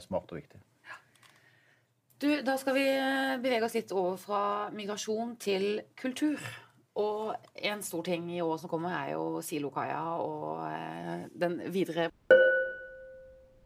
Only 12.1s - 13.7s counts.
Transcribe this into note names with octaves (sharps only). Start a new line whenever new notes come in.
C5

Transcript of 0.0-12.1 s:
smart og viktig. Du, da skal vi bevege oss litt over fra migrasjon til kultur. Og en stor ting i året som kommer, er jo Silokaia og eh, den videre